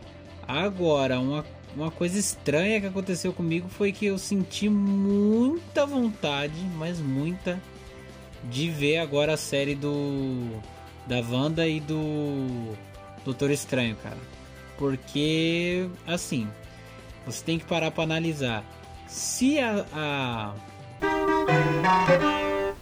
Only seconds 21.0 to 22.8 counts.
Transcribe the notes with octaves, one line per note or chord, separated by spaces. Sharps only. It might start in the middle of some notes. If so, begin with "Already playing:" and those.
D#4 G4
D#4
D3 E3 B4
F3
E3 C4
G3 D4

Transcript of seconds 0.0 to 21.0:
Agora, uma, uma coisa estranha que aconteceu comigo foi que eu senti muita vontade, mas muita, de ver agora a série do da Wanda e do Doutor Estranho, cara. Porque, assim, você tem que parar pra analisar. Se a, a,